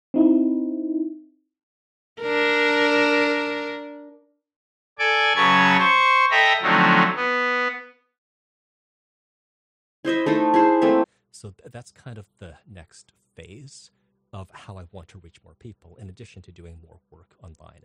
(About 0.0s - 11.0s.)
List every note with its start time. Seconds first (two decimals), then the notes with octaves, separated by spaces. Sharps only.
0.14 C4 D#4 E4
2.21 D4 A#4
4.99 A4 D5 G#5 D6
5.36 C#3 F#3 B4 C#5 A5 G#6
5.79 C5 C#6
6.31 A4 D#5 E5 G5 A#5 B5
6.62 D3 F3 F#3 A3 C4 D#4
7.16 B3
10.05 E4 C5 D#5 E5
10.26 A3 D#4 A4 C5
10.54 E4 G#4 C5
10.82 A3 A#3 C4 E5